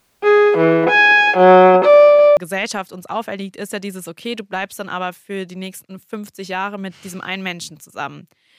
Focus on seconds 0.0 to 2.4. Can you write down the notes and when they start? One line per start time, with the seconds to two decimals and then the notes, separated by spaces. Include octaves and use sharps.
0.24 G#4
0.58 E3
0.90 G#5
1.37 F#3
1.85 D5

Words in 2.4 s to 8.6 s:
Gesellschaft uns auferlegt, ist ja dieses, okay, du bleibst dann aber für die nächsten 50 Jahre mit diesem einen Menschen zusammen.